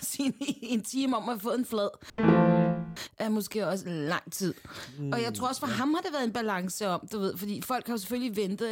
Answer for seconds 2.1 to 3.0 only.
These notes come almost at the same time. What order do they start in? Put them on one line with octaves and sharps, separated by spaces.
A3 E3 F3